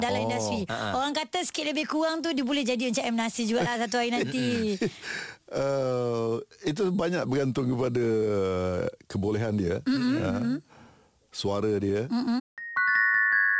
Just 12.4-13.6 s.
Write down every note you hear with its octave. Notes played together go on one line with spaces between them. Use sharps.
A#6
C#6 F#6 B6
A6
A#6
A6
G#6